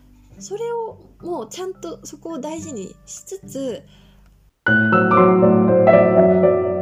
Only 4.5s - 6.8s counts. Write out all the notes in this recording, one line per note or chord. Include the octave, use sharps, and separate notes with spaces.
A2 F#6
F#3 E6
D6
F#3 C6
A2 D5
A2 C5
E5
F#3 D5
F#2 E5
F#3 D5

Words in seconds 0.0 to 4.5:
それをもうちゃんとそこを大事にしつつ